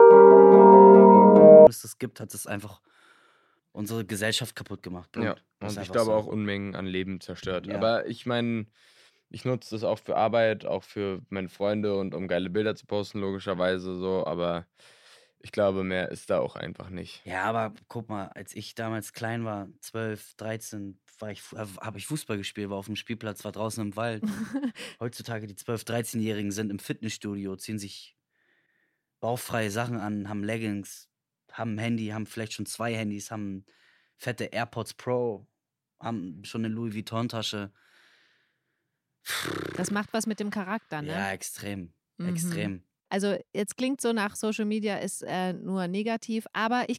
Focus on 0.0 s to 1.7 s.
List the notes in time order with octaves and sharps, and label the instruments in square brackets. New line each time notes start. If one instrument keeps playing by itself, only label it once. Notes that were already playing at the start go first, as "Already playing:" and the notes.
Already playing: [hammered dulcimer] G4 A#4
G3 C#4
C3
G3 A#3
C3
G3 A#3
G#2
D#3 A#3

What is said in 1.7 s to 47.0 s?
es das gibt, hat es einfach unsere Gesellschaft kaputt gemacht. Punkt. Ja, und ich glaube so. auch Unmengen an Leben zerstört. Ja. Aber ich meine, ich nutze das auch für Arbeit, auch für meine Freunde und um geile Bilder zu posten, logischerweise so. Aber ich glaube, mehr ist da auch einfach nicht. Ja, aber guck mal, als ich damals klein war, 12, 13, war ich, habe ich Fußball gespielt, war auf dem Spielplatz, war draußen im Wald. Heutzutage die 12, 13-Jährigen sind im Fitnessstudio, ziehen sich bauchfreie Sachen an, haben Leggings, haben ein Handy, haben vielleicht schon zwei Handys, haben fette AirPods Pro, haben schon eine Louis Vuitton-Tasche. Das macht was mit dem Charakter, ne? Ja, extrem. Mhm. Extrem. Also jetzt klingt so nach Social Media ist äh, nur negativ, aber ich